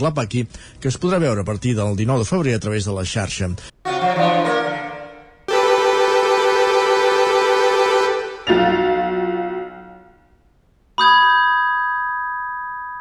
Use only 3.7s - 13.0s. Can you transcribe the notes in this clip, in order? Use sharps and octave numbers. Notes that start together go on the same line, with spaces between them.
C3 F4 F#4
F3
E3 D4
A#3 A#4
D3
G4 A4 B4
B1 F4 F#4 A6 F7
B5 D#6 G6 G#6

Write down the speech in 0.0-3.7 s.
La Paqui, que es podrà veure a partir del el 19 de febrer a través de la xarxa.